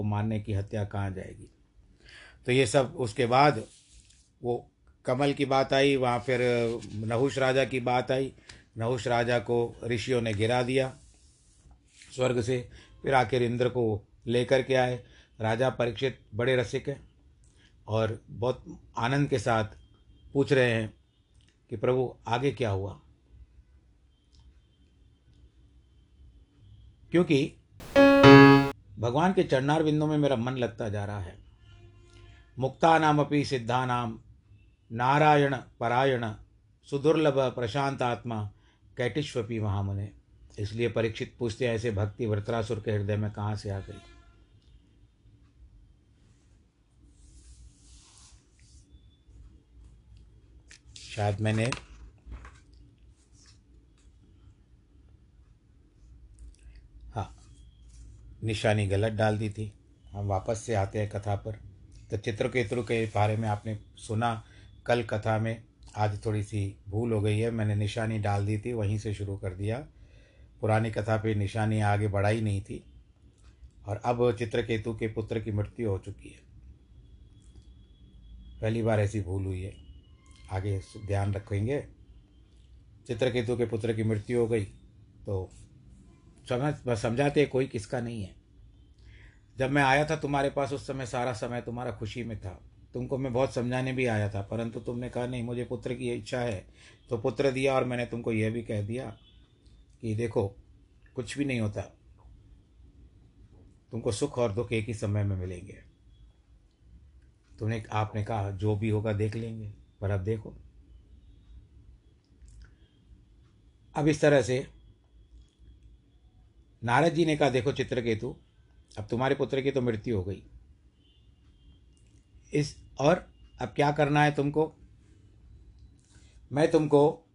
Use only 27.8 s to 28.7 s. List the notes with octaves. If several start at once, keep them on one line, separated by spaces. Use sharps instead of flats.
C#4
C#3